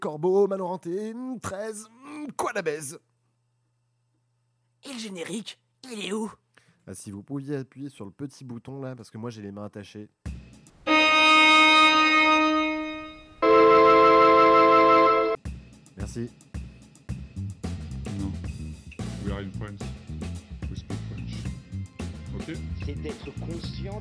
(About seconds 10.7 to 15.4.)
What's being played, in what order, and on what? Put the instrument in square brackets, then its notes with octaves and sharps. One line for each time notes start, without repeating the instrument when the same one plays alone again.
[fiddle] D#4 D#6
[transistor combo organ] E4 C5 [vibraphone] A4